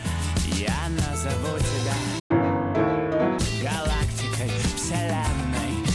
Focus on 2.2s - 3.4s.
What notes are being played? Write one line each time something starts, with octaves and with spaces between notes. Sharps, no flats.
G1 F#2 E3 B3
D#2 D#3 A3 E4
D#4
F#3 B3 E4